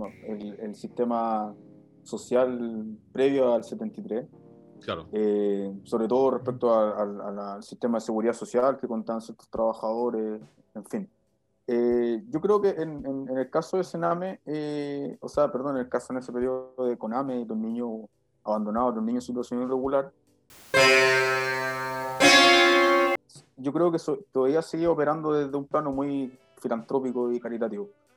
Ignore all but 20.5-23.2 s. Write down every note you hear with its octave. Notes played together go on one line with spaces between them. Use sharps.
C3 C5
C4 C#4 F4